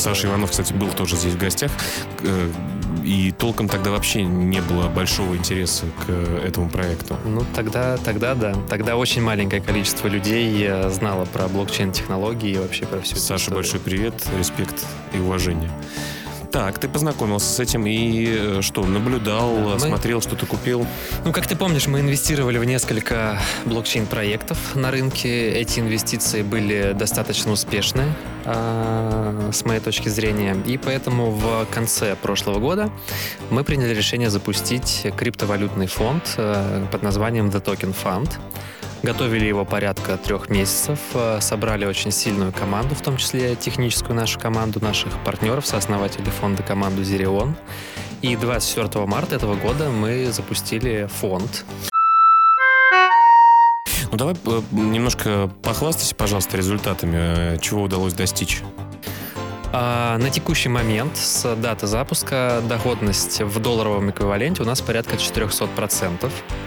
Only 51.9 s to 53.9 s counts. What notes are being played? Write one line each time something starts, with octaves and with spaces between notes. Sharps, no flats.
E6
C5
F#4
A#5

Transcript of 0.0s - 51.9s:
Саша Иванов, кстати, был тоже здесь в гостях. Э, и толком тогда вообще не было большого интереса к этому проекту. Ну, тогда, тогда да. Тогда очень маленькое количество людей э, знало про блокчейн-технологии и вообще про все Саша, большой привет, респект и уважение. Так, ты познакомился с этим и э, что, наблюдал, да, мы... смотрел, что ты купил? Ну, как ты помнишь, мы инвестировали в несколько блокчейн-проектов на рынке. Эти инвестиции были достаточно успешны, э, с моей точки зрения. И поэтому в конце прошлого года мы приняли решение запустить криптовалютный фонд э, под названием The Token Fund. Готовили его порядка трех месяцев, э, собрали очень сильную команду, в том числе техническую нашу команду, наших партнеров, сооснователей фонда команду Зирион. И 24 марта этого года мы запустили фонд.